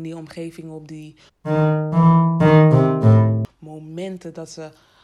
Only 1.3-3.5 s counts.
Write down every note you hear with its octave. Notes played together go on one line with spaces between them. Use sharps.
D#3
E3
D#3
C3
A2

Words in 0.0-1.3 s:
die omgevingen, op die